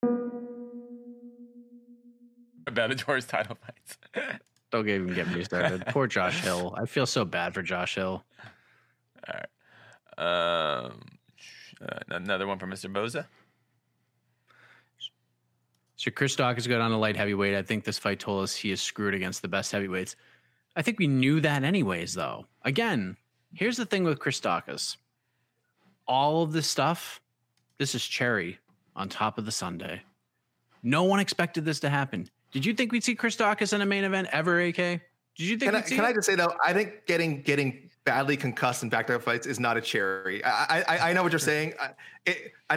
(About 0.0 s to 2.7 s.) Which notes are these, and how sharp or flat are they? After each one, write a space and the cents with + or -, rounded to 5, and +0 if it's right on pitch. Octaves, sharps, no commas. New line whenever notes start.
B3 -35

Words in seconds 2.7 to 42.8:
up. Bellator's title fights. Don't even get me started. Poor Josh Hill. I feel so bad for Josh Hill. um, uh, another one for Mr. Boza. So Chris Daukaus got on a light heavyweight. I think this fight told us he is screwed against the best heavyweights. I think we knew that anyways, though. Again, here's the thing with Chris Daukaus. All of this stuff, this is cherry on top of the sundae. No one expected this to happen. Did you think we'd see Chris Daukaus in a main event ever, AK? Did you think Can I, can I just say though, I think getting getting badly concussed in back-to-back fights is not a cherry. I I, I know what you're saying. I, it, I